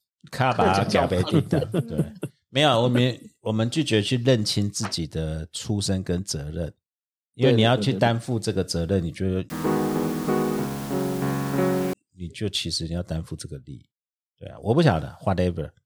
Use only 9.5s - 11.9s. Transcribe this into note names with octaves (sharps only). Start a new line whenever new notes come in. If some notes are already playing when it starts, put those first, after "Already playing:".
Already playing: E2 D#3 G#3 B3
D#3 G#3 B3 F#4
E2
D#3 G#3 B3 F#4
C#2
C#3 F#3
C#2
C#3 F#3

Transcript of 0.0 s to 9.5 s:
卡巴加贝蒂的，对，没有，我们我们拒绝去认清自己的出身跟责任，因为你要去担负这个责任，你就